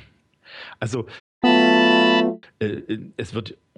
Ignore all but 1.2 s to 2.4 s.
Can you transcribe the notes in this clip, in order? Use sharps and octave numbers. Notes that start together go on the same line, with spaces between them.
F#3 A3 B3 F4 A5 B5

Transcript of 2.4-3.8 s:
äh, es wird